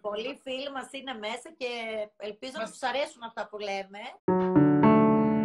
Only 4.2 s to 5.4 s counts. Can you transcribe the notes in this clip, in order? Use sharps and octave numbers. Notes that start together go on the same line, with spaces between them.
F#3
D3
A3